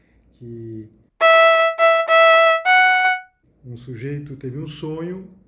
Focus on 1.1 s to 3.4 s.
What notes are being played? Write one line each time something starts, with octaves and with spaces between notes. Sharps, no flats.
E5
E5
E5
F#5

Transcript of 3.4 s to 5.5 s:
um sujeito teve um sonho